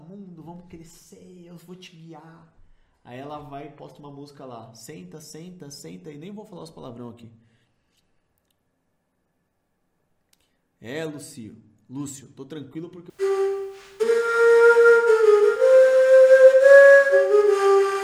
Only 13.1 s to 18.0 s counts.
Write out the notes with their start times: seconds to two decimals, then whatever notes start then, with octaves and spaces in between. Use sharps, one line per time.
13.20 G4
14.00 A4
14.05 A#4
15.07 A4
15.24 G#4
15.42 A#4
15.59 C5
16.60 C#5
17.12 G4
17.29 G#4
17.46 G4